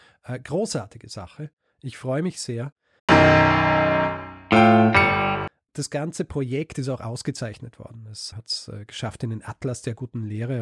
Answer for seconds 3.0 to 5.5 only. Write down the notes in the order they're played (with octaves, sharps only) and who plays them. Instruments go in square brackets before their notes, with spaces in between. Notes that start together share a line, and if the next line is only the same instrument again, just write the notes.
[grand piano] B1 F#2 D#3
[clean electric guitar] A2 [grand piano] F4 G5
[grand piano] G1 C#7 [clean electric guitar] G3